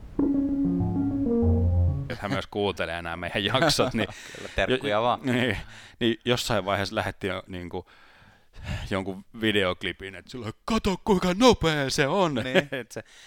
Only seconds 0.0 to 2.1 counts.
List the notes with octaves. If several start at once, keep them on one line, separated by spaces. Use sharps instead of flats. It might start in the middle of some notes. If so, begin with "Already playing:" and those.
C#4
C#4
C#4
F3
G#2
C#4
C#4
A#3
F2
F2
F2
C#3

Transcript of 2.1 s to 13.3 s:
että hän myös kuuntelee nämä meidän jaksot. Niin, Kyllä, terkkuja vaan. Niin, niin jossain vaiheessa lähetti jo, niin kuin, jonkun videoklipin, että sillä kato kuinka nopea se on. Niin. et se,